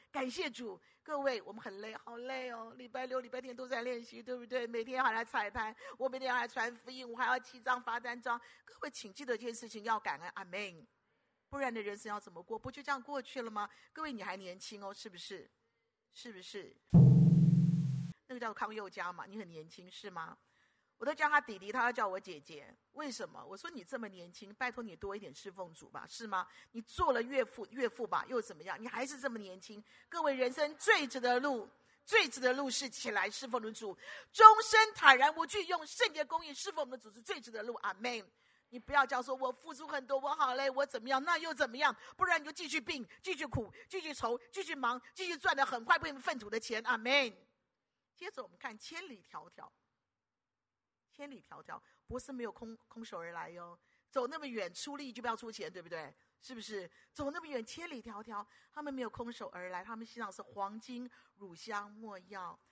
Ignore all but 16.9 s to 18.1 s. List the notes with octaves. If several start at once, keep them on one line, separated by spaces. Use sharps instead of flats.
C3 D#3 F3